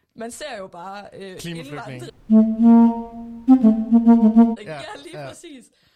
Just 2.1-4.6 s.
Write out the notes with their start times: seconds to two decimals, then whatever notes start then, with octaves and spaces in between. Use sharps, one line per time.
2.30 A3
2.59 A#3
3.48 C4
3.63 A3
3.91 A#3
4.06 A#3
4.21 A3
4.35 A#3